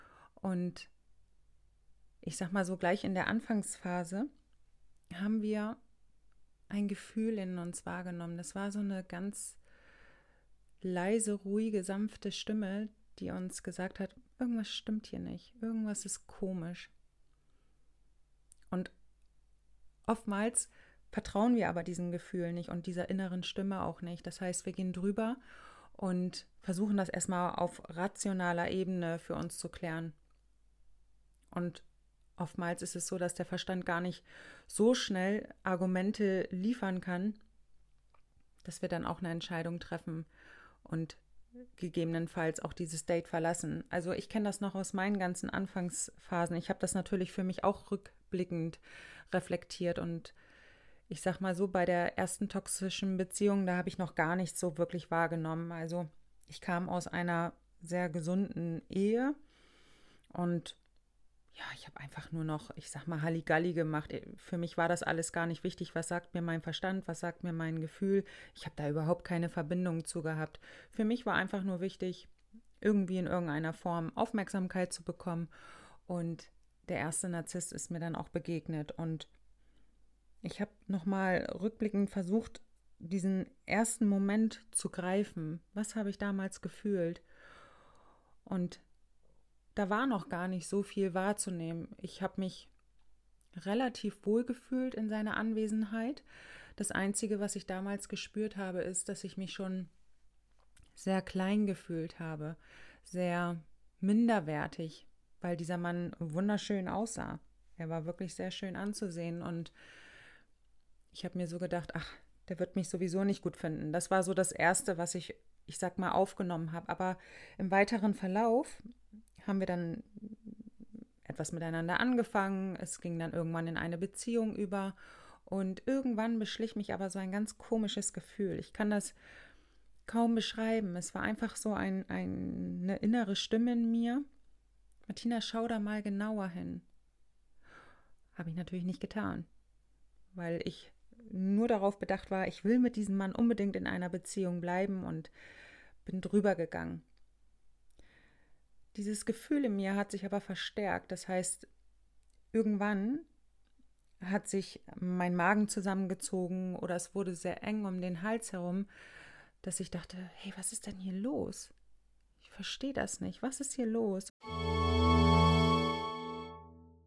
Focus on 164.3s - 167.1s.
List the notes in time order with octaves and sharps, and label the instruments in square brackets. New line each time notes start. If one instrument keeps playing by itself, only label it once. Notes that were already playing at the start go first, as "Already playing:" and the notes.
[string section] E2 A4 C#6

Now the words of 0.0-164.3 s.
und ich sag mal so gleich in der Anfangsphase haben wir ein Gefühl in uns wahrgenommen. Das war so eine ganz leise, ruhige, sanfte Stimme, die uns gesagt hat, irgendwas stimmt hier nicht, irgendwas ist komisch. Und oftmals vertrauen wir aber diesen Gefühlen nicht und dieser inneren Stimme auch nicht. Das heißt, wir gehen drüber und versuchen das erstmal auf rationaler Ebene für uns zu klären. Und oftmals ist es so, dass der Verstand gar nicht so schnell Argumente liefern kann, dass wir dann auch eine Entscheidung treffen und gegebenenfalls auch dieses Date verlassen. Also ich kenne das noch aus meinen ganzen Anfangsphasen. Ich habe das natürlich für mich auch rückblickend reflektiert und ich sag mal so, bei der ersten toxischen Beziehung, da habe ich noch gar nichts so wirklich wahrgenommen. Also ich kam aus einer sehr gesunden Ehe und ja, ich habe einfach nur noch, ich sag mal, Halligalli gemacht. Für mich war das alles gar nicht wichtig. Was sagt mir mein Verstand? Was sagt mir mein Gefühl? Ich habe da überhaupt keine Verbindung zu gehabt. Für mich war einfach nur wichtig, irgendwie in irgendeiner Form Aufmerksamkeit zu bekommen. Und der erste Narzisst ist mir dann auch begegnet. Und ich habe nochmal rückblickend versucht, diesen ersten Moment zu greifen. Was habe ich damals gefühlt? Und da war noch gar nicht so viel wahrzunehmen. Ich habe mich relativ wohl gefühlt in seiner Anwesenheit. Das Einzige, was ich damals gespürt habe, ist, dass ich mich schon sehr klein gefühlt habe, sehr minderwertig, weil dieser Mann wunderschön aussah. Er war wirklich sehr schön anzusehen und ich habe mir so gedacht, ach, der wird mich sowieso nicht gut finden. Das war so das Erste, was ich, ich sag mal, aufgenommen habe. Aber im weiteren Verlauf haben wir dann etwas miteinander angefangen. Es ging dann irgendwann in eine Beziehung über. Und irgendwann beschlich mich aber so ein ganz komisches Gefühl. Ich kann das kaum beschreiben. Es war einfach so ein, ein, eine innere Stimme in mir. Martina, schau da mal genauer hin. Habe ich natürlich nicht getan, weil ich nur darauf bedacht war, ich will mit diesem Mann unbedingt in einer Beziehung bleiben und bin drüber gegangen. Dieses Gefühl in mir hat sich aber verstärkt. Das heißt, irgendwann hat sich mein Magen zusammengezogen oder es wurde sehr eng um den Hals herum, dass ich dachte, hey, was ist denn hier los? Ich verstehe das nicht. Was ist hier los?